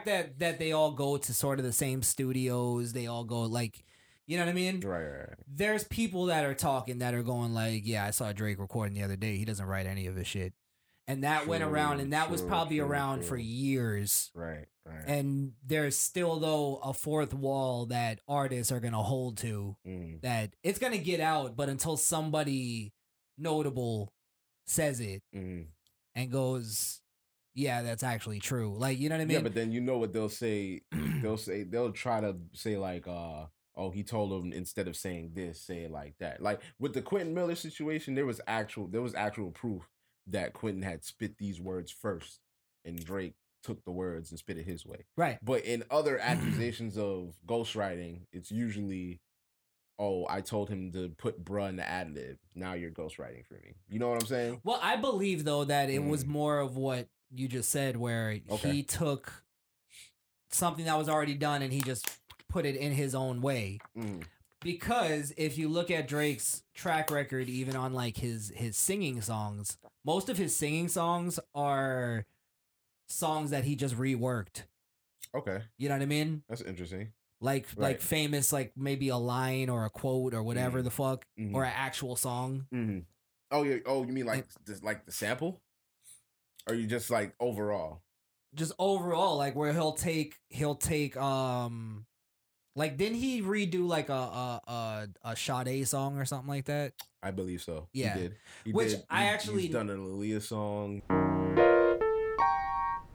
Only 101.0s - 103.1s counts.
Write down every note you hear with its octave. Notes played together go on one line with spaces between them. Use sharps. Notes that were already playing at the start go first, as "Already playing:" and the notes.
F#2 D#3
F4 A#4 B4 C#5 D#5 F5
A4
G5 A#5 C#6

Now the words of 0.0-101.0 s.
that that they all go to sort of the same studios they all go like you know what i mean right, right, right. there's people that are talking that are going like yeah i saw drake recording the other day he doesn't write any of his shit and that went around and that was probably true, around true. for years right, right. and there's still though a fourth wall that artists are gonna hold to Mhm. that it's gonna get out but until somebody notable says it Mhm. and goes yeah that's actually true like you know what i mean yeah, but then you know what they'll say. they'll say they'll try to say like, uh, "Oh, he told him instead of saying this, say it like that." Like with the Quentin Miller situation, there was actual there was actual proof that Quentin had spit these words first, and Drake took the words and spit it his way. right But in other accusations of ghostwriting, it's usually, "Oh, I told him to put bruh in the ad lib. Now you're ghostwriting for me." You know what I'm saying? well i believe though that it was Mm. more of what you just said where Okay. he took something that was already done and he just put it in his own way Mm. Because if you look at Drake's track record even on like his his singing songs most of his singing songs are songs that he just reworked Okay, you know what i mean that's interesting. like Right. like famous like maybe a line or a quote or whatever Mhm. the fuck Mhm. or an actual song hmm Oh yeah. Oh, you mean like this, like the sample? Or you just like overall? just overall like where he'll take he'll take um like didn't he redo like a a a, a Sade song or something like that I believe so. Yeah. He did. He Which did. I He- actually- he's done an Aaliyah song.